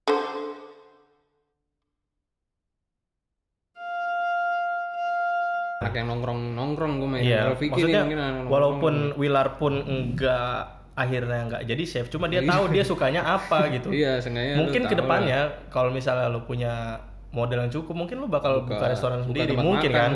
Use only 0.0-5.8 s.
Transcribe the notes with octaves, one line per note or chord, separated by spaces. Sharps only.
D3 C5
F5
F5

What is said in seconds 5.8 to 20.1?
anak yang nongkrong nongkrong gua main Iya, nih maksudnya mungkin nongkrong. walaupun Wilar pun enggak akhirnya enggak jadi chef, cuma dia tahu dia sukanya apa gitu. iya mungkin ke depannya kalau misalnya lu punya modal yang cukup, mungkin lu bakal buka, restoran sendiri, mungkin kan.